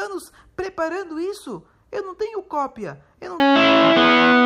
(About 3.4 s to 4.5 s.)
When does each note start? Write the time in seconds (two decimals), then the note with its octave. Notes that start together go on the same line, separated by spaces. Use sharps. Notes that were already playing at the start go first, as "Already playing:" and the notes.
Already playing: C#4
3.56 E4
3.96 B3